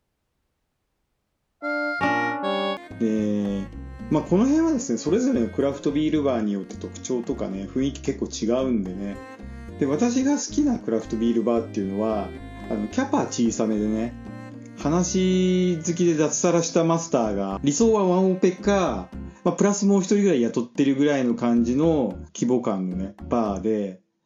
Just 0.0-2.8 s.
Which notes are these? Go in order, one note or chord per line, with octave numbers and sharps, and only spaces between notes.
D4 F5
A#2 C#4 D4 A#4
G3 C#5